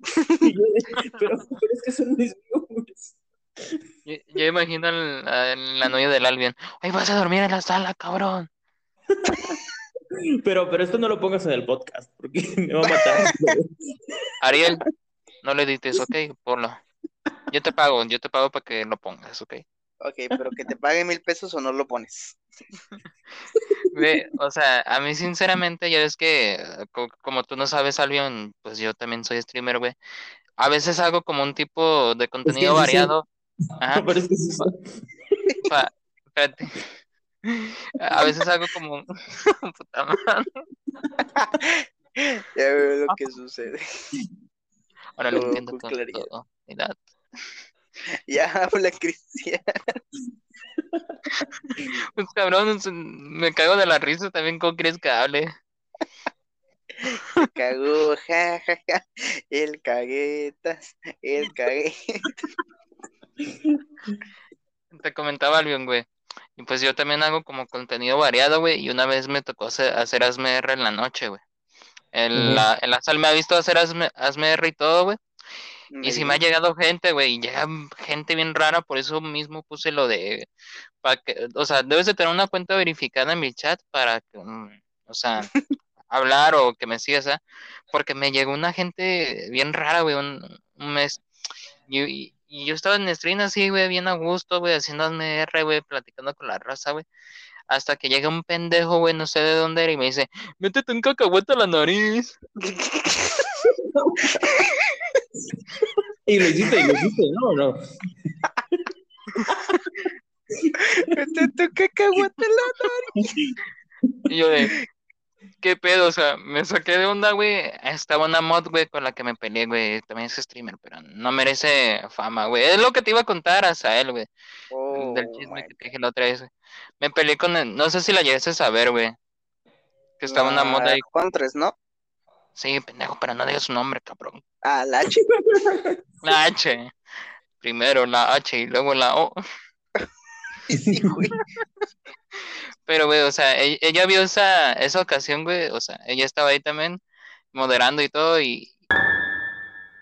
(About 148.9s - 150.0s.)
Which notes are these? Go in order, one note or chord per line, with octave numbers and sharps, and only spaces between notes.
G#6
A6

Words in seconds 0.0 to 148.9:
Y yo pero, pero es que son mis viewers. Yo, yo imagino a la novia del Albion. Ay, vas a dormir en la sala, cabrón. Pero, pero esto no lo pongas en el podcast, porque me va a matar. Ariel, no le edites, ok, ponlo. Yo te pago, yo te pago para que lo pongas, ok. Ok, pero que te pague mil pesos o no lo pones. Ve, o sea, a mí sinceramente, ya ves que co- como tú no sabes, Albion, pues yo también soy streamer, güey. A veces hago como un tipo de contenido sí variado. Ajá, Pero es que sí soy. pa- espérate. A veces hago como puta madre. Ya veo lo que sucede. Ahora lo entiendo con claridad. todo. Mira, Ya habla Cristian. Pues cabrón, me cago de la risa también, ¿cómo quieres que hable? Cagó, ja, ja, ja. El caguetas, el caguetas. Te comentaba Albion, güey. Y pues yo también hago como contenido variado, güey. Y una vez me tocó hacer, hacer ASMR en la noche, güey. Ujú. la, sal me ha visto hacer ASM- ASMR y todo, güey. Y si me ha llegado gente, güey, y llega gente bien rara, por eso mismo puse lo de, para que, o sea, debes de tener una cuenta verificada en mi chat para que, mm, o sea, hablar o que me sigas, ¿ah? Porque me llegó una gente bien rara, güey, un, un mes. Y, y- y yo estaba en stream así, güey, bien a gusto, güey, haciendo ASMR, güey, platicando con la raza, güey. Hasta que llega un pendejo, güey, no sé de dónde era, y me dice, métete un cacahuete a la nariz. Y lo hiciste, y lo hiciste, no, no. Vete tu cacahuate la- Y yo de, ¿qué pedo? O sea, me saqué de onda, güey. Estaba una mod, güey, con la que me peleé, güey. También es streamer, pero no merece fama, güey. Es lo que te iba a contar hasta él, güey. Oh, del chisme que te dije la otra vez. güey. Me peleé con él, no sé si la llegaste a saber, güey. Que estaba una mod La ahí. Juan-Tres, ¿no? Sí, pendejo, pero no digas su nombre, cabrón. Ah, la H. La H. Primero la H y luego la O. Sí, güey. Pero, güey, o sea, e- ella, vio esa, esa ocasión, güey. O sea, ella estaba ahí también moderando y todo. Y,